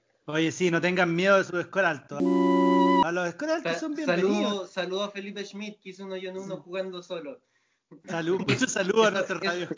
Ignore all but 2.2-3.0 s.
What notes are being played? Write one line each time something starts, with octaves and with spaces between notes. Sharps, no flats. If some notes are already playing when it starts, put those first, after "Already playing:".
Already playing: F#3 C#4 F4
B5